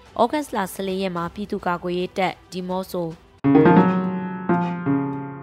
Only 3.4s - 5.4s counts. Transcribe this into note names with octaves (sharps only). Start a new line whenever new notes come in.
C#3
D#3
F3
F#3
F3
C#3